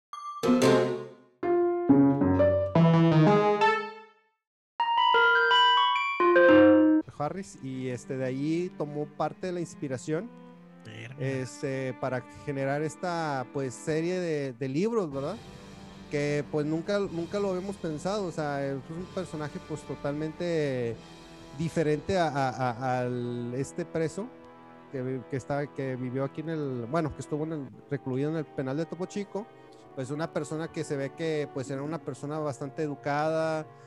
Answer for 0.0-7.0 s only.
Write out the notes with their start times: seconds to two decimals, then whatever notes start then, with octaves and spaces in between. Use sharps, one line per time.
0.13 D6
0.43 F3 B3 F#4 A#4
0.62 C3 G#3 A3 F#4 A4 C5 D#5
1.43 F4
1.89 C#3
2.21 F#2
2.39 D5
2.75 E3
2.93 E3
3.11 D#3
3.27 G#3
3.61 A4
4.80 A#5
4.98 B5
5.14 A#4
5.35 G6
5.51 B5
5.77 C#6
5.96 D7
6.20 F4
6.36 C5
6.49 D#4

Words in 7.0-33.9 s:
Harris y este de ahí tomó parte de la inspiración este, para generar esta pues serie de, de libros, ¿verdad? Que pues nunca, nunca lo habíamos pensado, o sea, es un personaje pues totalmente diferente a, a- a- al este preso que, que, está, que vivió aquí en el, bueno, que estuvo en el- recluido en el penal de Topo Chico, pues una persona que se ve que pues era una persona bastante educada,